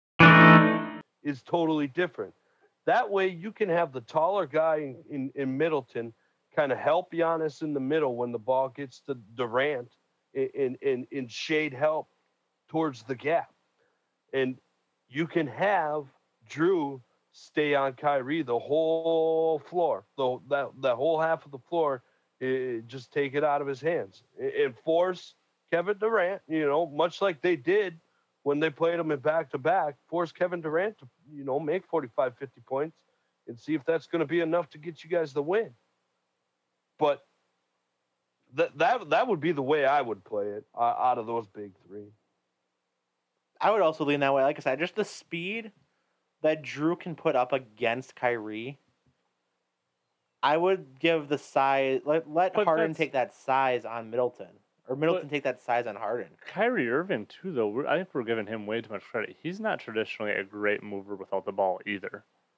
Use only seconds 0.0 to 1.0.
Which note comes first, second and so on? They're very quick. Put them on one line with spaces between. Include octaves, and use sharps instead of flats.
E3 D4 A3 D#4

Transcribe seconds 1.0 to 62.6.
is totally different. That way you can have the taller guy in, in, in Middleton kind of help Giannis in the middle when the ball gets to Durant in, in, in shade help towards the gap. And you can have Jrue stay on Kyrie the whole floor, the, that, that whole half of the floor, eh, just take it out of his hands and- and force Kevin Durant, you know, much like they did when they played him in back to back, force Kevin Durant to, you know, make 45, 50 points and see if that's going to be enough to get you guys the win. But that that that would be the way I would play it uh, out of those big three. I would also lean that way. Like I said, just the speed that Jrue can put up against Kyrie. I would give the size let let But Harden take that size on Middleton, or Middleton take that size on Harden. Kyrie Irving too, though. We're, I think we're giving him way too much credit. He's not traditionally a great mover without the ball either.